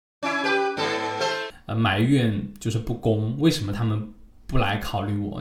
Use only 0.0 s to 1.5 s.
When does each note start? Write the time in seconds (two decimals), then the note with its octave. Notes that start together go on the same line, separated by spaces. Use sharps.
0.23 C#4 E4
0.44 G4 B4
0.77 G#2 B3 A4
1.20 A3 A4 C5